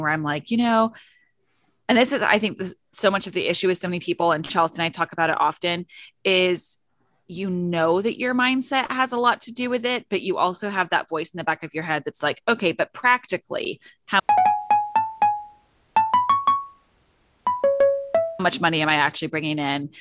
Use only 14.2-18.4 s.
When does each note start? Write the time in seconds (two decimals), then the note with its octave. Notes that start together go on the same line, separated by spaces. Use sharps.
14.29 G#5
14.38 F#5
14.46 G#5
14.71 G#5
14.96 A5
15.22 G#5
15.96 A5
16.14 B5
16.29 C#6
16.47 C#6
17.47 B5
17.64 C#5
17.80 C#5
18.15 E5